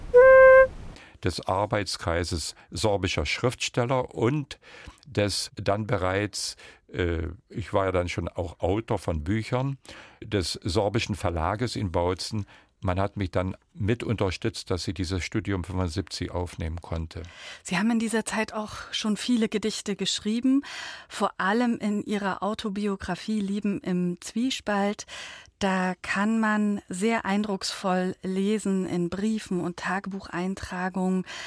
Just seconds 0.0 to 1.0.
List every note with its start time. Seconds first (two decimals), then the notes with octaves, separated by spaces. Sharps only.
0.14 B4
0.22 C5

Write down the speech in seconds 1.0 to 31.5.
des Arbeitskreises sorbischer Schriftsteller und des dann bereits, äh, ich war ja dann schon auch Autor von Büchern, des sorbischen Verlages in Bautzen. Man hat mich dann mit unterstützt, dass sie dieses Studium 75 aufnehmen konnte. Sie haben in dieser Zeit auch schon viele Gedichte geschrieben, vor allem in Ihrer Autobiografie Lieben im Zwiespalt. Da kann man sehr eindrucksvoll lesen in Briefen und Tagebucheintragungen,